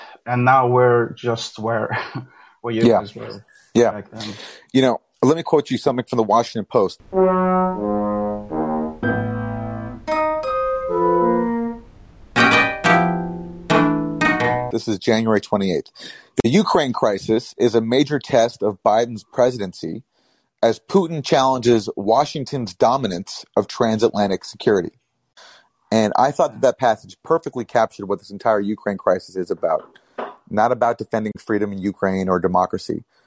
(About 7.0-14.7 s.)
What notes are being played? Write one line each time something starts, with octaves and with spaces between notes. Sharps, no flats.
F#3
G#2
D#2
A1 B3 G6
D#4 D#6
C5 D#6
F3 A4 B4
A#3
C#4 F#4 G4 D#5 F#5 G5
B4 D5 D#5 G5
F3 B3 E4 G4
E3 A3 D4
D#4 F#4
B2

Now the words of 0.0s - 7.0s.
and now we're just where where you Yeah. guys were Yeah. back then. You know, let me quote you something from the Washington Post.